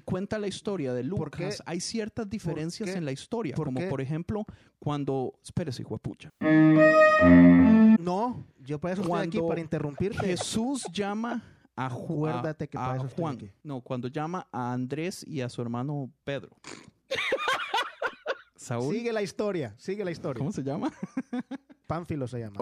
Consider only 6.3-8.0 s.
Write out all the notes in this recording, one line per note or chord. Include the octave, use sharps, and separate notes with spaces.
D#3
D#5
F2
A3